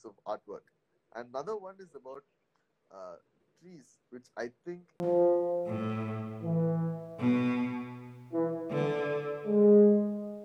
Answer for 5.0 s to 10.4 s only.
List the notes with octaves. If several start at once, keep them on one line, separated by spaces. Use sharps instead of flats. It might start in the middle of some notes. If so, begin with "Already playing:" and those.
Already playing: F3
A2
E3
B2
E3
D3 E3
G#3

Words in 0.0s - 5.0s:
of artwork. Another one is about uh, trees, which I think